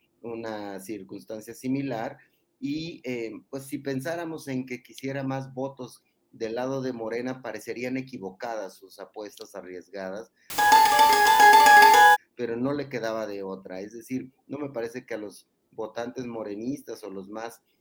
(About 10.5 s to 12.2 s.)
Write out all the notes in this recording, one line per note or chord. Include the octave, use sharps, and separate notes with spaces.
B4 G#5
G#4 A5
G#5
D5
A5
G#4 G#5
B4 A5
G#4 G#5
A5
D5
G#5
G#4
A5
B4 G#5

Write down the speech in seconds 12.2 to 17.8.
pero no le quedaba de otra. Es decir, no me parece que a los votantes morenistas o los más